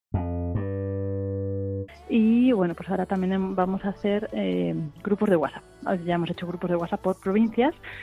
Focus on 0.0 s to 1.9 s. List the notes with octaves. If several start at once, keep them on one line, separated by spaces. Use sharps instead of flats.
F2
G2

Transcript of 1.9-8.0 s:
y bueno, pues ahora también vamos a hacer grupos de WhatsApp. Ya hemos hecho grupos de WhatsApp por provincias